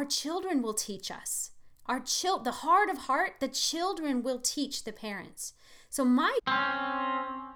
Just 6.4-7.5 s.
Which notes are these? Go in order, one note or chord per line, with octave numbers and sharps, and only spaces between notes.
C4 C#4